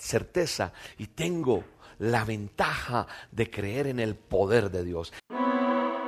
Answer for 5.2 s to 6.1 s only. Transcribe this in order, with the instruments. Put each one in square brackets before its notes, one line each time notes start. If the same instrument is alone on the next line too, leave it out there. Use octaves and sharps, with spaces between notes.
[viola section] B3 C4 E4 C#5 B5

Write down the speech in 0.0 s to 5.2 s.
certeza y tengo la ventaja de creer en el poder de Dios,